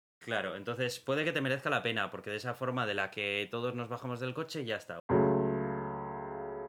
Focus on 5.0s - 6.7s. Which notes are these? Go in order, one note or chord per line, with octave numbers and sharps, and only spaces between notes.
C#2 C#3 F#3 A3